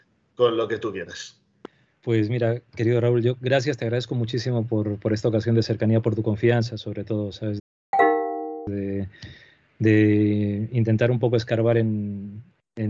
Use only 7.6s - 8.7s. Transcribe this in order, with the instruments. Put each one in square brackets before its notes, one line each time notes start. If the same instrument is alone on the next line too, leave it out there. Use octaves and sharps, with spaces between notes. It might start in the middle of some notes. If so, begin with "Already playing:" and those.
[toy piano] G5
D#4 G4 A#4 F5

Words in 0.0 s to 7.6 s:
con lo que tú quieras. Pues mira, querido Raúl, yo gracias, te agradezco muchísimo por, esta ocasión de cercanía, por tu confianza, sobre todo, ¿sabes?